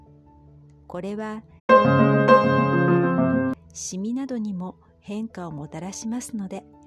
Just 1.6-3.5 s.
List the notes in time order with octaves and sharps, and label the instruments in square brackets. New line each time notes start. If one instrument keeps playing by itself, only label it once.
[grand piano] G#3 C5 C6
C#3
G#3
G#3
G#3 C5 C6
C#3
C#3
F3
F3
C4
C3
C3